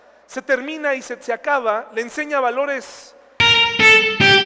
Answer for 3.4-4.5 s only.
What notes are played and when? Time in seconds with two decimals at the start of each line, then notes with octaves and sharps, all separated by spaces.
3.41 A#4
3.80 A4
4.21 G4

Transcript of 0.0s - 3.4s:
se termina y se, se acaba, le enseña valores